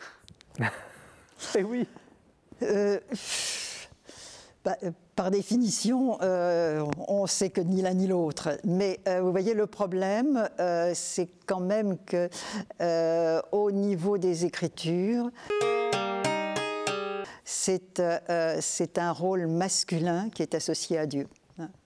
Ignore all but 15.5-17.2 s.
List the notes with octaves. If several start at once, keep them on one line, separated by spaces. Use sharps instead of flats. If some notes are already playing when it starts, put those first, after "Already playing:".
Already playing: G#4
A#3
G3
D#4
G#4
G3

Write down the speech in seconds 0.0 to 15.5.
Eh oui. Euh, bah, par définition, euh, on sait que ni l'un ni l'autre. Mais euh, vous voyez, le problème, c'est quand même que au niveau des écritures,